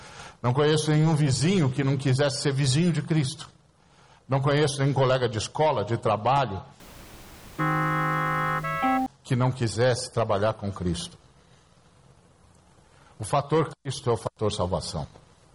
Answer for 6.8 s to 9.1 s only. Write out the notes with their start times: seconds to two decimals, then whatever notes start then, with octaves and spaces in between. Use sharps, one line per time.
7.59 D#3 C4 F#4 G#4
8.64 C#5 E5
8.82 C4 G5